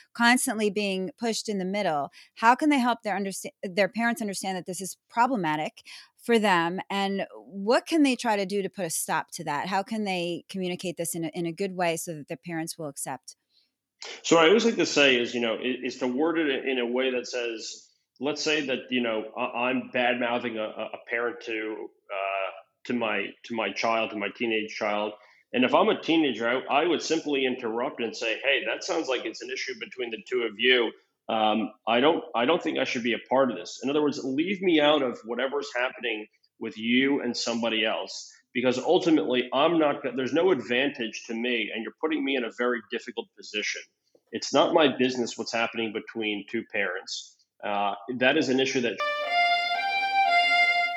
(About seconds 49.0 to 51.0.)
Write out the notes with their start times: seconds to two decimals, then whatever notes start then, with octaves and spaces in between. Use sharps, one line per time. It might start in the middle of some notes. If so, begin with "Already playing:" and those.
Already playing: D5
49.26 F5
49.77 G5
50.27 F5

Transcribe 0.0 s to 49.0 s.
constantly being pushed in the middle? How can they help their understand their parents understand that this is problematic for them? And what can they try to do to put a stop to that? How can they communicate this in a, in a good way so that their parents will accept? So I always like to say is, you know, is to word it in a way that says, let's say that you know I'm bad mouthing a, a parent to uh, to my to my child, to my teenage child, and if I'm a teenager, I, I, would simply interrupt and say, "Hey, that sounds like it's an issue between the two of you. Um, I don't I don't think I should be a part of this. In other words, leave me out of whatever's happening with you and somebody else." Because ultimately, I'm not. There's no advantage to me, and you're putting me in a very difficult position. It's not my business what's happening between two parents uh, that is an issue that